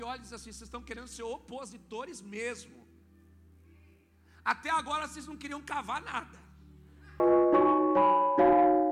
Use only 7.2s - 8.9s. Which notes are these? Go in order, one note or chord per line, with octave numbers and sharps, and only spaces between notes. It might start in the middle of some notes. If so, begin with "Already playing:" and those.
Already playing: F4 B4 D#5 G#5 C#6
D#4 F#4 C#5 G#5 C#6
C#5 G#5 B5
D#4 F#4 C#5 F5 G#5